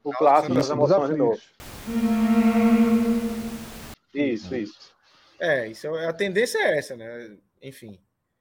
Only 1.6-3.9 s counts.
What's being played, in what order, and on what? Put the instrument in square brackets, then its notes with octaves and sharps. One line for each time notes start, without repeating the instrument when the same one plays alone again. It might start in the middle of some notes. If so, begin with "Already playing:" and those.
[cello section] A3 A#3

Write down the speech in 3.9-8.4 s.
Isso, isso. É, isso, é, a tendência é essa, né? Enfim.